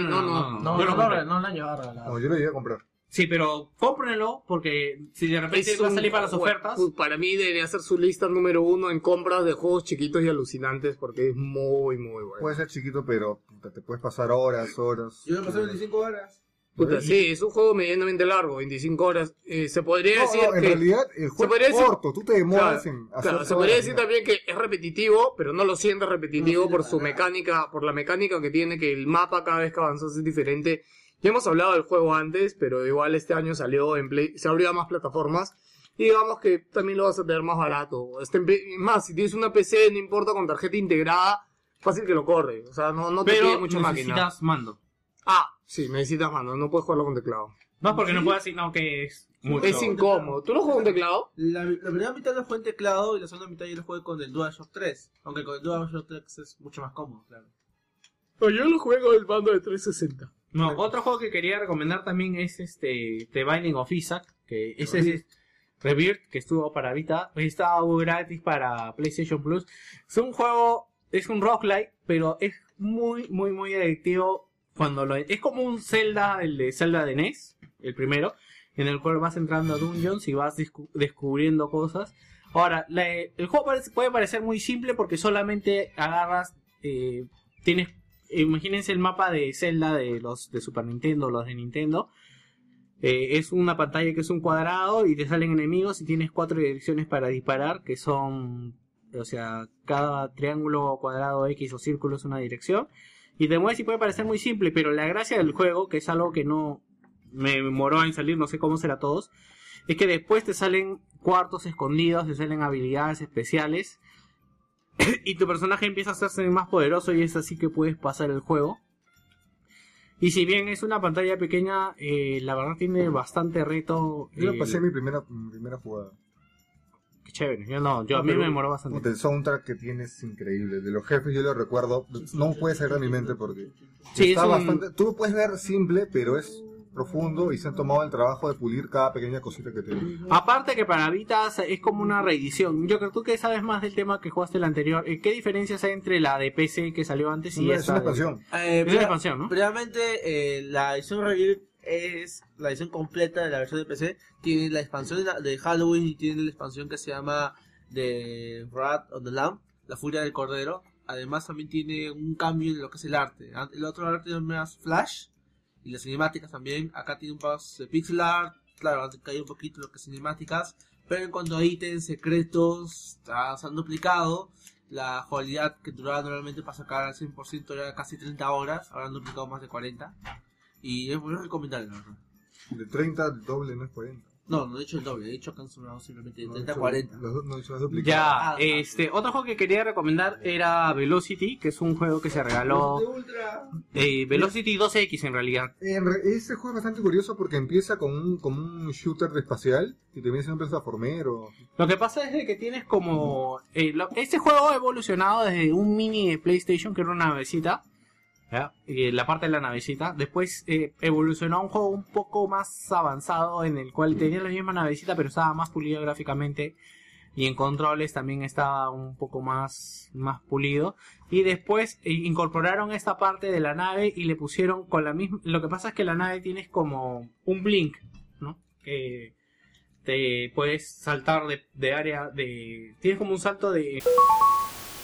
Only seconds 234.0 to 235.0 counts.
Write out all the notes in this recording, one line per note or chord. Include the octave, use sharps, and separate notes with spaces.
B4
C#6
A5
C#6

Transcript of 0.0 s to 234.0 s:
no, no, no, No, lo no, compré. no, no la lleva regalado. No, yo lo llegué a comprar. Sí, pero cómprenlo porque si de repente va a salir para las ofertas. Para mí debería ser su lista número uno en compras de juegos chiquitos y alucinantes porque es muy, muy bueno. Puede ser chiquito, pero puta, te puedes pasar horas, horas. Yo me pasé 25 horas. Puta, sí, es un juego medianamente largo, 25 horas. Eh, se podría No, decir no, en que... realidad el juego es decir- corto, tú te demoras Claro, en hacer claro, se podría decir también que es repetitivo, pero no lo sientes repetitivo por su mecánica, por la mecánica que tiene, que el mapa cada vez que avanzas es diferente. Ya hemos hablado del juego antes, pero igual este año salió en Play, se abrió a más plataformas. Y digamos que también lo vas a tener más barato. Este, en más, si tienes una PC, no importa, con tarjeta integrada, fácil que lo corre. O sea, no, no te pide pero mucha máquina. necesitas mando. Ah, sí, necesitas mano, no puedes jugarlo con teclado. No porque no puedas, sino que es mucho. Es incómodo. ¿Tú lo juegas con teclado? La, la primera mitad lo jugué en teclado y la segunda mitad yo lo jugué con el DualShock 3. Aunque con el DualShock 3 es mucho más cómodo, claro. Pues yo lo juego el mando de 360. No, otro juego que quería recomendar también es este The Binding of Isaac, que ese es Rebirth, que estuvo para Vita, estaba gratis para PlayStation Plus. Es un juego, es un roguelike, pero es muy, muy, muy adictivo cuando lo, es como un Zelda, el de Zelda de NES, el primero, en el cual vas entrando a dungeons y vas descu- descubriendo cosas. Ahora, la- el juego puede parecer muy simple porque solamente agarras, eh, tienes, imagínense el mapa de Zelda de los de Super Nintendo, los de Nintendo. Eh, es una pantalla que es un cuadrado y te salen enemigos y tienes cuatro direcciones para disparar que son, o sea, cada triángulo, cuadrado, X o círculo es una dirección. Y mueves y puede parecer muy simple, pero la gracia del juego, que es algo que no me demoró en salir, no sé cómo será a todos, es que después te salen cuartos escondidos, te salen habilidades especiales y tu personaje empieza a hacerse más poderoso y es así que puedes pasar el juego. Y si bien es una pantalla pequeña, eh, la verdad tiene bastante reto. Yo eh, pasé en mi primera, mi primera jugada. Qué chévere, yo no, yo a No, mí pero- me demoró bastante. El soundtrack que tiene es increíble. De los jefes yo lo recuerdo. No puede salir de mi mente porque Sí, está es un- bastante. Tú lo puedes ver simple, pero es profundo y se han tomado el trabajo de pulir cada pequeña cosita que tiene. Aparte que para Vita es como una reedición. Yo creo que tú que sabes más del tema que jugaste el anterior, eh, ¿qué diferencias hay entre la de PC que salió antes y Una- es esta? una de- expansión. Eh, Es una expansión, ¿no? Previamente, eh, la edición Rebirth es la edición completa de la versión de PC. Tiene la expansión de, Halloween y tiene la expansión que se llama The Wrath of the Lamb, la furia del cordero. Además también tiene un cambio en lo que es el arte. El otro arte es más flash y las cinemáticas también. Acá tiene un poco de pixel art. Claro, caído un poquito lo que es cinemáticas. Pero en cuanto a ítems secretos, se han duplicado. La jugabilidad que duraba normalmente para sacar al 100% era casi 30 horas. Ahora han duplicado más de 40. Y es muy recomendable, la verdad. De 30 el doble no es 40. No, no he dicho el doble. He dicho que han sonado simplemente de No, 30 a eso- 40. Los dos no hizo duplicado. Ya, Ah, este, otro juego que quería recomendar era Velocity, que es un juego que se regaló, eh, Velocity 2X en realidad. En re- Este juego es bastante curioso porque empieza con un, como un shooter de espacial y termina siendo un plataformero. Lo que pasa es de que tienes como, eh, lo- este juego ha evolucionado desde un mini de PlayStation que era una navecita, ¿ya? Y la parte de la navecita, después eh, evolucionó a un juego un poco más avanzado en el cual tenía la misma navecita pero estaba más pulido gráficamente y en controles también estaba un poco más, más pulido. Y después eh, incorporaron esta parte de la nave y le pusieron con la misma... Lo que pasa es que la nave tienes como un blink, ¿no? Que te puedes saltar de, de área de... Tienes como un salto de...